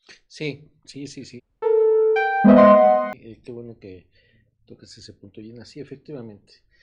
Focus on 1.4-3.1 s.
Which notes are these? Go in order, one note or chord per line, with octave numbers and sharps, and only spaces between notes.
A4 A#4
G5
G#3 B3 B4 C5 D#5 E5
D#5 F#5 C6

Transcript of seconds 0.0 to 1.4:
Sí, sí, sí, sí.